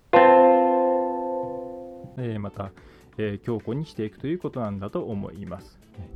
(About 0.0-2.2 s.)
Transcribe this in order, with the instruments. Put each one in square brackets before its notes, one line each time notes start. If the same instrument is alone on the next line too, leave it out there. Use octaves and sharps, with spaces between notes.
[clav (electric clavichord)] C4 F4 [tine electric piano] B4 C5 A5